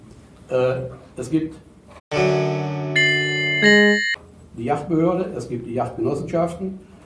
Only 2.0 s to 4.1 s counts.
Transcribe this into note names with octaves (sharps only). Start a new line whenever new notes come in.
F#2 D3
A6 C7 F#7
G#3 G#6 A#6 F#7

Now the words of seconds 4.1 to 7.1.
die Yachtbehörde, es gibt die Yachtgenossenschaften